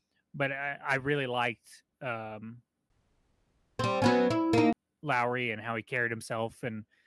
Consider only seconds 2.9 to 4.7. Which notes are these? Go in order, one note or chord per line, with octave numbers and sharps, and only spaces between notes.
G3 C4
F#3 B3 C#4
E4
A#3 D#4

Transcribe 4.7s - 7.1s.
Lowry and how he carried himself and